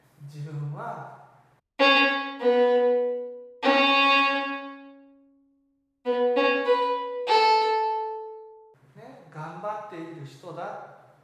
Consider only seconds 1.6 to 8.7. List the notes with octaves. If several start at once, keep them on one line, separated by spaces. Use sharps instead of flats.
C#4
B3
C#4
B3
C#4
B4
A4